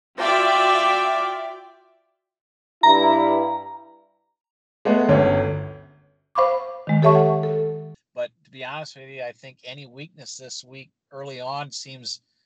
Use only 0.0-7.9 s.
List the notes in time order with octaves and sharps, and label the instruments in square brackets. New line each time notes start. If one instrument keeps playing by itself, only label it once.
[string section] F4 F#4 D5 E5 G5 D6
[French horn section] G2 E4 [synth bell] A#5
[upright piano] G#3 A3 B3
G1 D2 C#4
[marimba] C5 F5 B5 C#6 D6
D#3 G#3
G4 A4 C#5 E5 A5 C#6
F#5
A4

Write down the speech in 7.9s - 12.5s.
But to be honest with you, I think any weakness this week early on seems